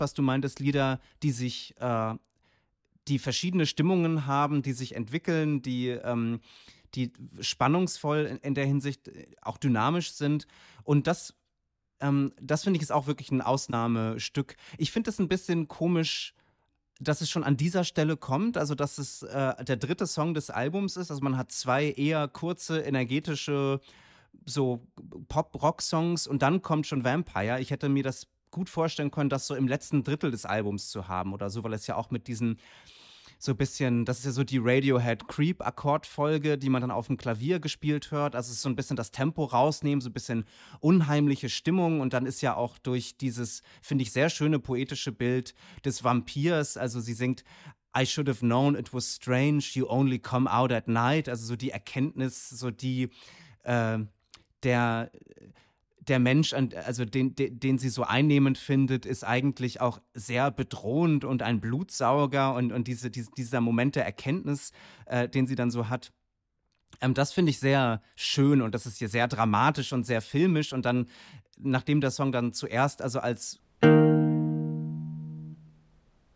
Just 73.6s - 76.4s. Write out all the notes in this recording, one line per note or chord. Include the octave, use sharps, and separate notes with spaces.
D#3 A#3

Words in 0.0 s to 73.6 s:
was du meintest, Lieder, die sich, äh, die verschiedene Stimmungen haben, die sich entwickeln, die ähm, die spannungsvoll in, in der Hinsicht auch dynamisch sind. Und das ähm, das finde ich ist auch wirklich ein Ausnahmestück. Ich finde es ein bisschen komisch, dass es schon an dieser Stelle kommt, also dass es äh, der dritte Song des Albums ist. Also man hat zwei eher kurze, energetische so Pop-Rock-Songs und dann kommt schon Vampire. Ich hätte mir das gut vorstellen können, das so im letzten Drittel des Albums zu haben oder so, weil es ja auch mit diesen so ein bisschen, das ist ja so die Radiohead Creep Akkordfolge, die man dann auf dem Klavier gespielt hört. Also es ist so ein bisschen das Tempo rausnehmen, so ein bisschen unheimliche Stimmung. Und dann ist ja auch durch dieses, finde ich, sehr schöne poetische Bild des Vampirs, also sie singt I should have known it was strange, you only come out at night, also so die Erkenntnis, so die äh, der der Mensch, also den, den, den sie so einnehmend findet, ist eigentlich auch sehr bedrohend und ein Blutsauger und, und diese, diese, dieser Moment der Erkenntnis, äh, den sie dann so hat. Ähm, das finde ich sehr schön und das ist hier sehr dramatisch und sehr filmisch und dann, nachdem der Song dann zuerst also als